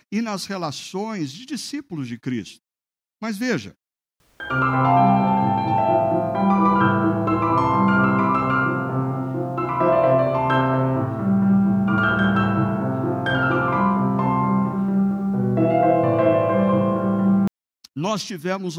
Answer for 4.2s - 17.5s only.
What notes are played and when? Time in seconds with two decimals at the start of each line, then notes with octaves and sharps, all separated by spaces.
4.40 G6
4.50 C3 D6 F6
4.62 C6 E6
4.73 C3 G5 B5
4.85 F5 A5
4.96 G3 G5
5.06 A5
5.16 C3 G5
5.27 A5
5.37 G5
5.42 A2 A5
5.58 G5
5.65 A2 A5
5.78 E5 G5
5.88 F3
6.11 F3
6.34 G3 G5 B5
6.50 B5 D6
6.58 E3
6.65 B5 D6
6.75 F6
6.81 A2 E6 G6
7.04 E3
7.27 E3 C6 E6
7.42 B5 D6
7.50 C3
7.57 A5 C6
7.73 G3
7.88 D6 F6
7.96 C3
8.04 C6 E6
8.19 C3 B5 D6
8.34 C6 E6
8.42 C3
8.50 D6 F6
8.65 F3
8.89 C3
9.11 C3
9.34 F3
9.57 F3 C6 E6
9.69 B5 D6
9.80 F3 C5 E5
9.92 D5
10.03 C3 C5 E5
10.19 D5
10.27 C3
10.34 A5 C6
10.49 C3 E6 G6
10.73 C3
10.96 A2
11.19 G3
11.42 G3
11.65 A2
11.88 A2 D6 F6
11.98 F6
12.03 E6 G6
12.11 G3
12.19 G6
12.34 A2 E6 G6
12.57 A2
12.80 C3
13.03 F3
13.26 C3 G6
13.35 F6
13.43 E6
13.50 F3 D6 F6
13.68 C6
13.72 G3 B5 D6
13.96 C3
14.19 C3 A5 C6
14.41 G3
14.65 G3
14.88 G3
15.11 G3
15.33 B2
15.57 E3 E5
15.70 F5
15.80 E3 C5 E5
16.03 A2 D5
16.19 C5 E5
16.26 E3
16.34 D5
16.49 G3 C5
16.59 D5
16.69 A2 C5
16.96 G3
17.19 G3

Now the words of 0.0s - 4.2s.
e nas relações de discípulos de Cristo. Mas veja,